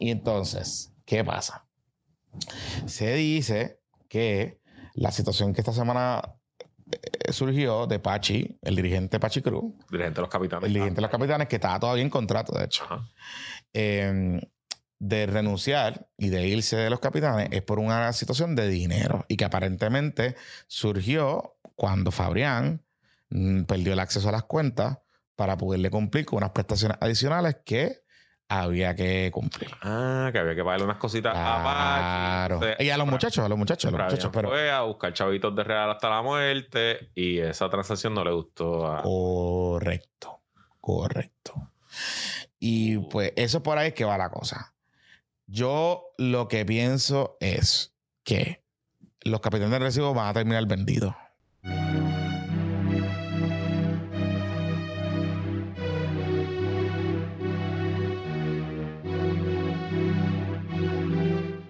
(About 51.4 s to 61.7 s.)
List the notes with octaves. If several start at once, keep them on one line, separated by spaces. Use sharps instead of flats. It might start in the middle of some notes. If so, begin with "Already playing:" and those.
F#2 D#3 F#5
F#5
G2 E3
E5
G2 E3
G2 E3 D#5
G2 E3
F#2 D#3 B4
F#4
G2 E3
G2 E3 F#4
D#2 D#3
F#2 E3 F#4
F#4
G2 E3
F#2 E3 F#4
G4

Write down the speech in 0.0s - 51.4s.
Y entonces, ¿qué pasa? Se dice que la situación que esta semana eh, surgió de Pachi, el dirigente Pachi Cruz, Dirigente de los capitanes. el dirigente de los capitanes, que estaba todavía en contrato, de hecho. Eh, de renunciar y de irse de los capitanes es por una situación de dinero y que aparentemente surgió cuando Fabrián mm, perdió el acceso a las cuentas para poderle cumplir con unas prestaciones adicionales que había que cumplir. Ah, que había que pagarle unas cositas Claro. Y a los muchachos, a los muchachos, a los muchachos, pero fue a buscar chavitos de real hasta la muerte y esa transacción no le gustó a... correcto, correcto. Y pues eso por ahí es que va la cosa. Yo lo que pienso es que los capitanes de recibo van a terminar vendidos.